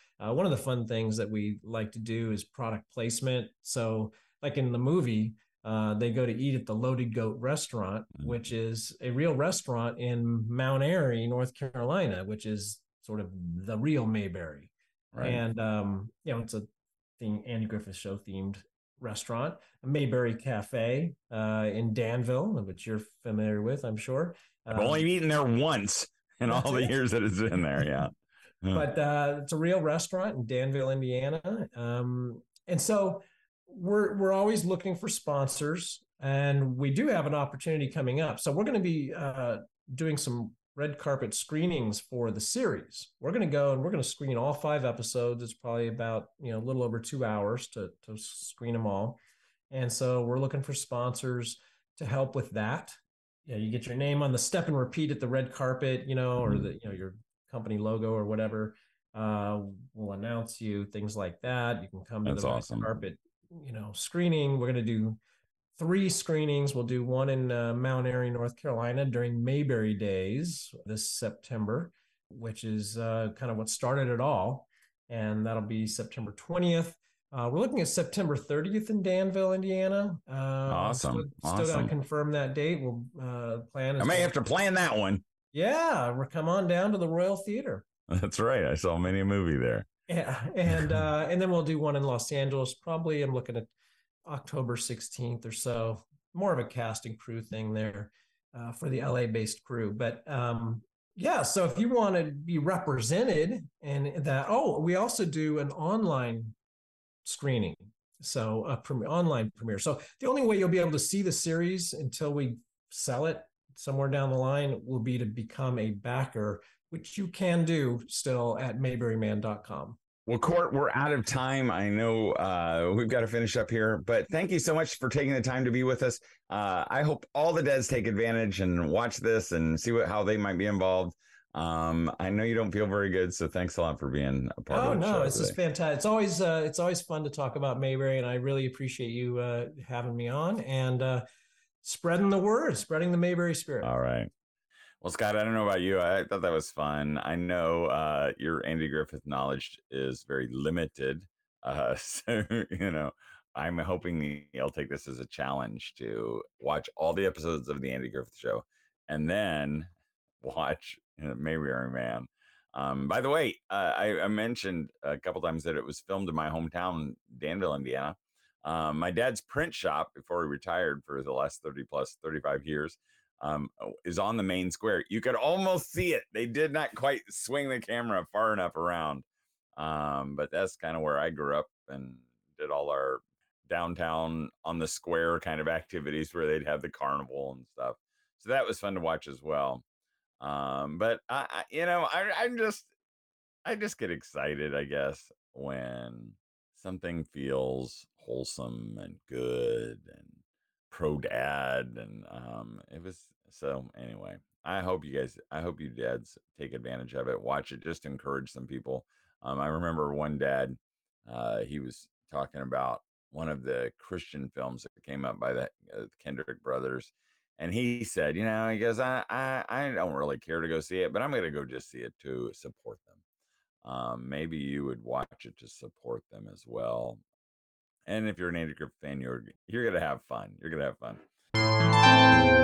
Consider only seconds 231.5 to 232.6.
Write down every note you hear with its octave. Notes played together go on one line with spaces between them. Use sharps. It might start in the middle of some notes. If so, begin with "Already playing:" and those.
A2 C6
E3
A5
C4 G5
A5
E2 G5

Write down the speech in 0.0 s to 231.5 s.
uh, one of the fun things that we like to do is product placement. So, like in the movie, uh, they go to eat at the Loaded Goat restaurant, mm. which is a real restaurant in Mount Airy, North Carolina, which is sort of the real Mayberry. Right. And um, you know, it's a thing Andy Griffith show themed restaurant, Mayberry Cafe uh, in Danville, which you're familiar with, I'm sure. I've only um, eaten there once in all the years that it's been there. Yeah. but uh, it's a real restaurant in Danville, Indiana. Um, And so we're we're always looking for sponsors, and we do have an opportunity coming up. So we're going to be uh, doing some red carpet screenings for the series. We're going to go and we're going to screen all five episodes. It's probably about you know a little over two hours to to screen them all, and so we're looking for sponsors to help with that. Yeah, you get your name on the step and repeat at the red carpet, you know, or the you know your company logo or whatever. Uh, we'll announce you things like that. You can come to That's the red awesome. carpet, you know, screening. We're going to do three screenings. We'll do one in uh, Mount Airy, North Carolina during Mayberry Days this September, which is uh, kind of what started it all. And that'll be September 20th. Uh, we're looking at September 30th in Danville, Indiana. Uh, awesome. Still, awesome. got to confirm that date. We'll uh, plan. I may have to plan that one. Yeah, we're come on down to the Royal Theater. That's right. I saw many a movie there. Yeah, and uh, and then we'll do one in Los Angeles. Probably, I'm looking at October 16th or so. More of a casting crew thing there uh, for the LA based crew. But um, yeah, so if you want to be represented and that, oh, we also do an online screening. So a online premiere. So the only way you'll be able to see the series until we sell it somewhere down the line will be to become a backer, which you can do still at mayberryman.com. Well, Cort, we're out of time. I know uh, we've got to finish up here, but thank you so much for taking the time to be with us. Uh, I hope all the dads take advantage and watch this and see what how they might be involved. Um, I know you don't feel very good, so thanks a lot for being a part oh, of. Oh no, this is fantastic. It's always uh, it's always fun to talk about Mayberry, and I really appreciate you uh, having me on and uh, spreading the word, spreading the Mayberry spirit. All right. Well, Scott, I don't know about you. I thought that was fun. I know uh, your Andy Griffith knowledge is very limited. Uh, so, you know, I'm hoping you'll take this as a challenge to watch all the episodes of the Andy Griffith Show and then watch you know, Mayberry Man. Um, by the way, uh, I, I, mentioned a couple times that it was filmed in my hometown, Danville, Indiana. Um, my dad's print shop before he retired for the last 30 plus 35 years um, is on the main square. You could almost see it. They did not quite swing the camera far enough around. Um, but that's kind of where I grew up and did all our downtown on the square kind of activities where they'd have the carnival and stuff. So that was fun to watch as well. Um, but I, I you know, I, I'm just, I just get excited, I guess, when something feels wholesome and good and pro dad and um it was so anyway i hope you guys i hope you dads take advantage of it watch it just encourage some people. Um i remember one dad uh he was talking about one of the christian films that came up by the uh, kendrick brothers and he said you know he goes I, I i don't really care to go see it but i'm gonna go just see it to support them. Um maybe you would watch it to support them as well and if you're an Andy Griffith fan, you're you're gonna have fun. You're gonna have fun.